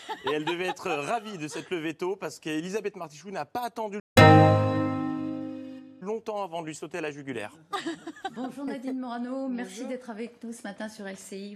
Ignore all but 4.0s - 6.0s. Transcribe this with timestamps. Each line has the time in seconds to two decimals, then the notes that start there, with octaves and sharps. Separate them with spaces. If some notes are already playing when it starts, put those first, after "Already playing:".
4.17 G#2 D#3 C4 D#4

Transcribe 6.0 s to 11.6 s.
longtemps avant de lui sauter à la jugulaire. Bonjour Nadine Morano, merci d'être avec nous ce matin sur LCI.